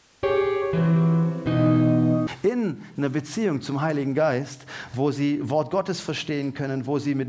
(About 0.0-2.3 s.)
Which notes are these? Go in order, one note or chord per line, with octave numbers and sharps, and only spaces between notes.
G4 G#4 C#5
E3 F3 C4 F#4
B2 E3 D#4 D#5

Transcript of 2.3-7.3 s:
in einer Beziehung zum Heiligen Geist, wo sie Wort Gottes verstehen können, wo sie mit